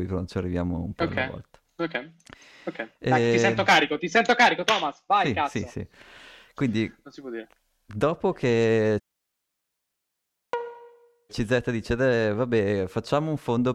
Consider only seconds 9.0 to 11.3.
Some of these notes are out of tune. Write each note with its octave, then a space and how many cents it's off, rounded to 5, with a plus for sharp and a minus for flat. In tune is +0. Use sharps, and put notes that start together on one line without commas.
A#4 +30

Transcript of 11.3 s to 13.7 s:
CZ dice, "Deh, vabbè, facciamo un fondo